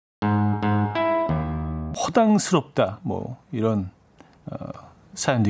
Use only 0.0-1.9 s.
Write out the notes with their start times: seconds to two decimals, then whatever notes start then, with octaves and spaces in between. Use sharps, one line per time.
0.22 G#2
0.63 G#2
0.95 E4
1.29 D#2